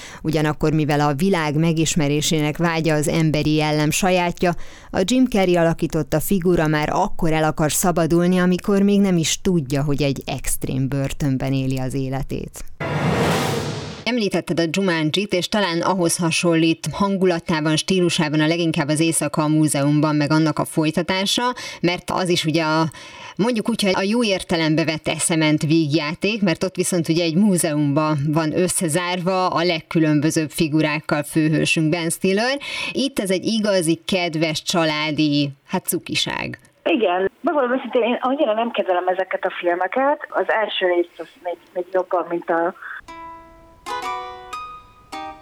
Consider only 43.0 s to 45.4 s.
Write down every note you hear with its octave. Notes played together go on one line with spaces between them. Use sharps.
E4
F4 G#4 B4
F#4 B4 D6
D#6
D#4 G4